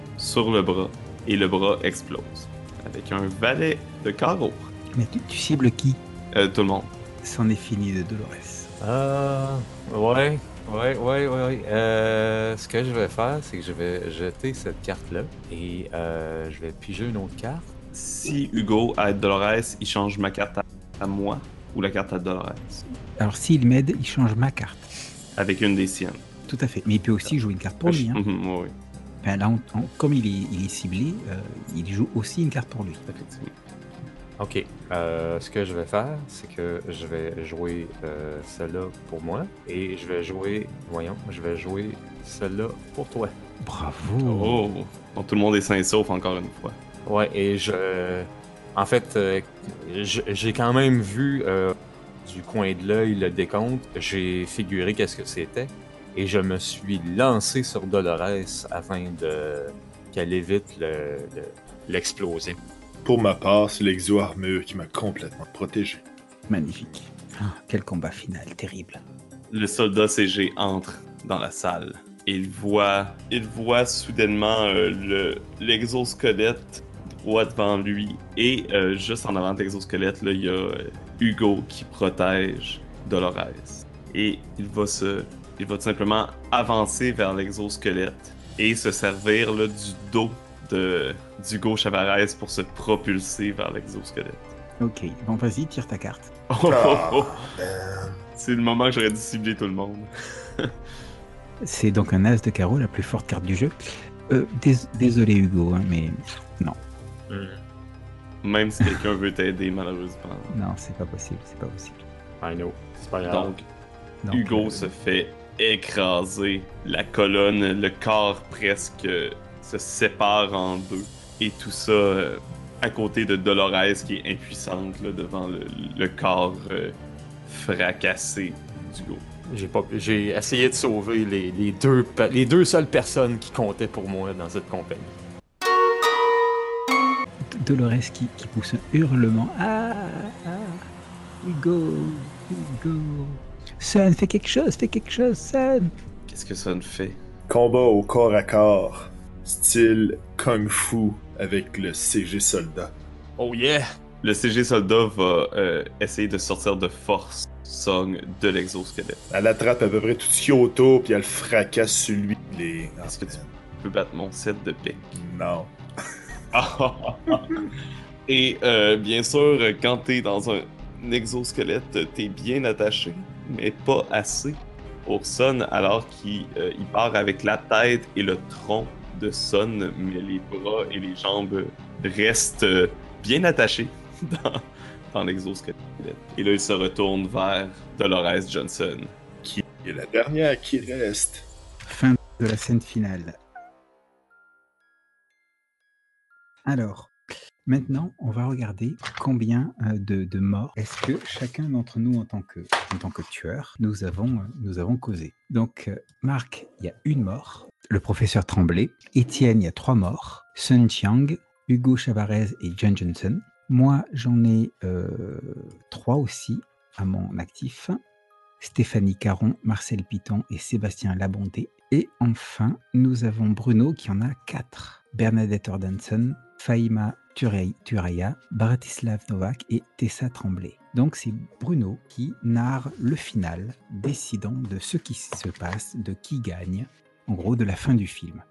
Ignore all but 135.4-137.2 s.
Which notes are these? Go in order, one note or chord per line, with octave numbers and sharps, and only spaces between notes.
F#4 A#4
A#4 B5 D#6
C4 C#6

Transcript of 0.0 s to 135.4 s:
sur le bras et le bras explose. avec un valet de carreau. Mais tu, tu cibles qui? Euh, tout le monde. C'en est fini de Dolores. Euh, ouais, ouais, ouais, ouais. ouais. Euh, ce que je vais faire, c'est que je vais jeter cette carte-là et euh, je vais piger une autre carte. Si Hugo aide Dolores, il change ma carte à, à moi ou la carte à Dolores. Alors s'il m'aide, il change ma carte. Avec une des siennes. Tout à fait. Mais il peut aussi jouer une carte pour lui. Hein. Mhm, oui, Enfin, là, on- on- comme il est, il est ciblé, euh, il joue aussi une carte pour lui. Ok. Euh, ce que je vais faire, c'est que je vais jouer euh, celle-là pour moi et je vais jouer, voyons, je vais jouer celle-là pour toi. Bravo. Oh! Donc tout le monde est sain et sauf encore une fois. Ouais, et je. En fait, euh, j'ai quand même vu euh, du coin de l'œil le décompte. J'ai figuré qu'est-ce que c'était. Et je me suis lancé sur Dolores afin de qu'elle évite le- le- l'explosion. Pour ma part, c'est l'exo-armure qui m'a complètement protégé. Magnifique. Ah, quel combat final, terrible. Le soldat CG entre dans la salle. Et il voit, il voit soudainement euh, le l'exosquelette droit devant lui. Et euh, juste en avant de l'exosquelette, il y a euh, Hugo qui protège Dolores. Et il va se, il va tout simplement avancer vers l'exosquelette et se servir là, du dos de d'Hugo Chavarez pour se propulser vers l'exosquelette. Ok, bon vas-y, tire ta carte. Oh, oh, oh. C'est le moment que j'aurais dû cibler tout le monde. C'est donc un as de carreau, la plus forte carte du jeu. Euh, dés- désolé Hugo, hein, mais Même si quelqu'un veut t'aider, malheureusement. non, c'est pas possible, c'est pas possible. I know. C'est pas grave. Donc, Donc, Hugo euh, se fait écraser. La colonne, le corps presque se sépare en deux. Et tout ça euh, à côté de Dolores qui est impuissante là, devant le, le corps euh, fracassé d'Hugo. J'ai pas, j'ai essayé de sauver les, les deux, pe- les deux seules personnes qui comptaient pour moi dans cette compagnie.